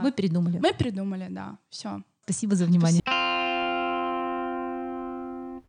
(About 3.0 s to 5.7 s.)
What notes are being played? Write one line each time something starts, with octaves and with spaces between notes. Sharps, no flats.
C4 F4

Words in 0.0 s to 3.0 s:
мы придумали». Мы придумали, да, все. Спасибо за внимание.